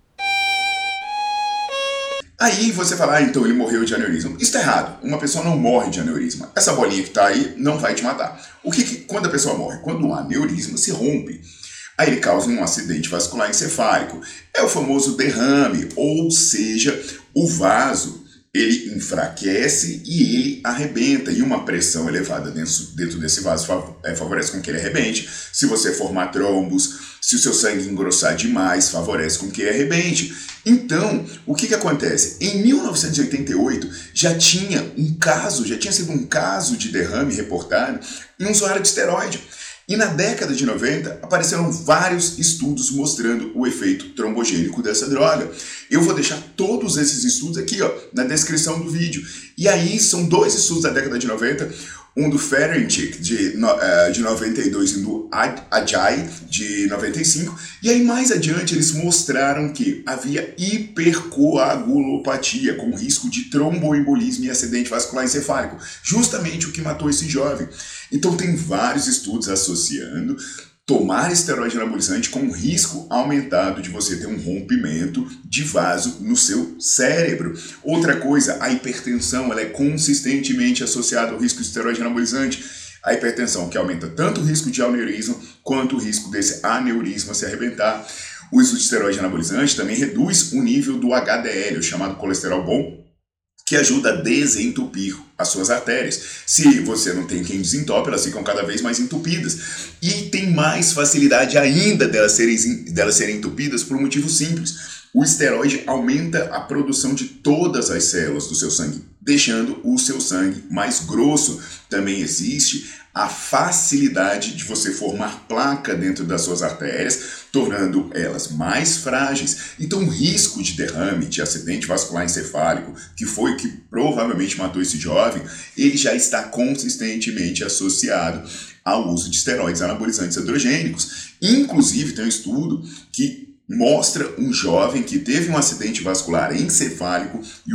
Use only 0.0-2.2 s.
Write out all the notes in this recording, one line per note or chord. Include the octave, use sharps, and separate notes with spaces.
G5
G#5
C#5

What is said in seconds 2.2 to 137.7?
Aí você fala, ah, então ele morreu de aneurisma. Isso está errado. Uma pessoa não morre de aneurisma. Essa bolinha que está aí não vai te matar. O que, que quando a pessoa morre? Quando um aneurisma se rompe. Aí ele causa um acidente vascular encefálico. É o famoso derrame, ou seja, o vaso ele enfraquece e ele arrebenta. E uma pressão elevada dentro, dentro desse vaso é, favorece com que ele arrebente. Se você formar trombos, se o seu sangue engrossar demais, favorece com que ele arrebente. Então, o que, que acontece? Em 1988 já tinha um caso, já tinha sido um caso de derrame reportado em um usuário de esteroide. E na década de 90 apareceram vários estudos mostrando o efeito trombogênico dessa droga. Eu vou deixar todos esses estudos aqui ó, na descrição do vídeo. E aí são dois estudos da década de 90 um do Ferencik de, uh, de 92 e do Ajay de 95. E aí mais adiante eles mostraram que havia hipercoagulopatia com risco de tromboembolismo e acidente vascular encefálico, justamente o que matou esse jovem. Então tem vários estudos associando tomar esteroide anabolizante com um risco aumentado de você ter um rompimento de vaso no seu cérebro. Outra coisa, a hipertensão ela é consistentemente associada ao risco de esteroide anabolizante. A hipertensão que aumenta tanto o risco de aneurisma quanto o risco desse aneurisma se arrebentar. O uso de esteroide anabolizante também reduz o nível do HDL, o chamado colesterol bom, que ajuda a desentupir as suas artérias. Se você não tem quem desentope, elas ficam cada vez mais entupidas. E tem mais facilidade ainda delas serem, delas serem entupidas por um motivo simples. O esteroide aumenta a produção de todas as células do seu sangue, deixando o seu sangue mais grosso. Também existe a facilidade de você formar placa dentro das suas artérias, tornando elas mais frágeis. Então, o risco de derrame, de acidente vascular encefálico, que foi o que provavelmente matou esse jovem, ele já está consistentemente associado ao uso de esteroides anabolizantes androgênicos. Inclusive, tem um estudo que mostra um jovem que teve um acidente vascular encefálico e